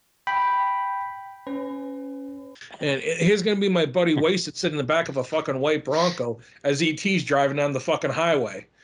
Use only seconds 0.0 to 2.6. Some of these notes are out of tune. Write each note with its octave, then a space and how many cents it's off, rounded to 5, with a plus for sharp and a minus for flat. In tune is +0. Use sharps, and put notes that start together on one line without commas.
G5 +0 B5 +0
C#4 +0 B4 +35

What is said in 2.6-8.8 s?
and here's gonna be my buddy wasted sitting in the back of a fucking white Bronco as ET's driving down the fucking highway,